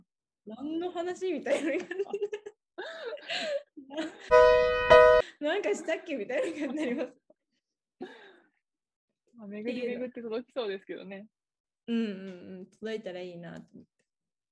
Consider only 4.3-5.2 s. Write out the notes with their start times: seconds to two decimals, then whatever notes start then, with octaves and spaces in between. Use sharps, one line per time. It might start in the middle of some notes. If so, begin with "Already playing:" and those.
Already playing: B4 D#5
4.90 B4 D#5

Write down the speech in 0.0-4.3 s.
何の話みたいな感じでな